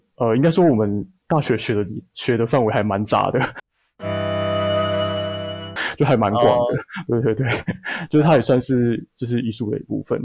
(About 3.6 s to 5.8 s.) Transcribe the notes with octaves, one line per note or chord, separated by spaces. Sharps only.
G2 E3 D#5 F#6